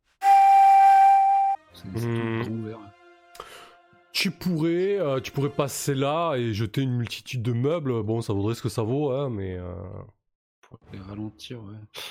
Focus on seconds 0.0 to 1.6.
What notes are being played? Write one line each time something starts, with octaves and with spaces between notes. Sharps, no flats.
G5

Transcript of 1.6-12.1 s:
C'est Hmm. tout grand ouvert. Tu pourrais, euh, tu pourrais passer là et jeter une multitude de meubles. Bon, ça vaudrait ce que ça vaut, hein, mais. euh, Et ralentir, ouais.